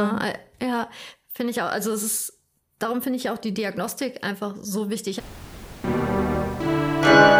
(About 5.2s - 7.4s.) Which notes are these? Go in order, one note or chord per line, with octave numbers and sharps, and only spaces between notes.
D#2 B2 G3
D3 E4
E3 G3 G#3 C#4 F#6